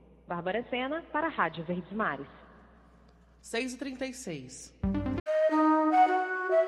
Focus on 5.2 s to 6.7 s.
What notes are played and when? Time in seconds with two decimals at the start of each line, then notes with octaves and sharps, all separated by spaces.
5.27 D#5
5.51 D#4
5.92 F#5
6.08 F#4
6.51 E5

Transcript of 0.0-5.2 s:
Bárbara Sena, para a Rádio Verdes Mares. 6h36.